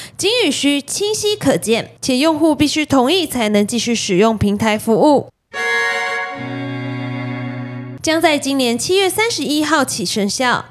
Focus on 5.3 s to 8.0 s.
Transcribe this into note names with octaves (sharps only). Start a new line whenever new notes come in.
A#4 C#5 F#5 C6
B2 C#4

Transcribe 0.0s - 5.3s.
警语需清晰可见，且用户必须同意才能继续使用平台服务。